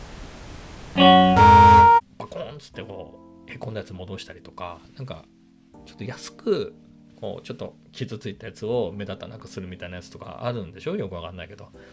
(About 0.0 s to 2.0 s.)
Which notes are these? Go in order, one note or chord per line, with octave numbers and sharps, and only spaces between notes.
F#2 C#4 F#4
F2 G#2 A#4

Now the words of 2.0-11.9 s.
バコーンっつってこう、へこんだやつ戻したりとか、なんかちょっと安くこうちょっと傷ついたやつを目立たなくするみたいなやつとかあるんでしょよくわかんないけど。